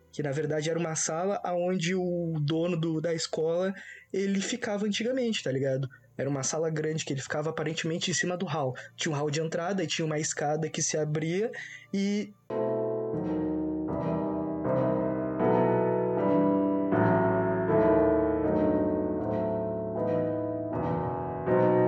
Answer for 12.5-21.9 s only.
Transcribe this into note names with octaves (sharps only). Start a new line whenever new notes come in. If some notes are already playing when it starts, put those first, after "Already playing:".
Already playing: B2 A3 C4 E4 A4
D#2 D#3 F#3
E2 C3 D#3 G3
C2 C3 D#3 G3 C4
B2 F#3 B3 E4 A4
G2 E3 G3
A1 A2 F#3
D#2 D#3 A3 E4 A4
G1 G2 F#3 A3 D#4
A2 F#3 A3 C4
A2 E3 B3 D#4
F#1 E2 B2
B2 F#3 C4 D#4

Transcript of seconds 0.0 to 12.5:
Que na verdade era uma sala onde o dono do, da escola ele ficava antigamente, tá ligado? Era uma sala grande que ele ficava aparentemente em cima do hall. Tinha um hall de entrada e tinha uma escada que se abria e